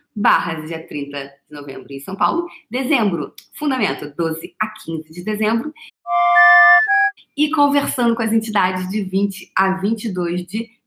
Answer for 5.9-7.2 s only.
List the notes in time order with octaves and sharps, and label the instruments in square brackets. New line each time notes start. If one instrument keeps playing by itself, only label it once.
[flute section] F5 C6 D6
[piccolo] A6
[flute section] G5 G#6